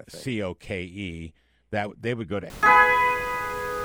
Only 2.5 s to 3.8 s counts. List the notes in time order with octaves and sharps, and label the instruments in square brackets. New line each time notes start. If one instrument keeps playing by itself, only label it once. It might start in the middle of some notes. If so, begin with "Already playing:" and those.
[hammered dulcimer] G#4 B4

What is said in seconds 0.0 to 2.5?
of. C O K E. That they would go to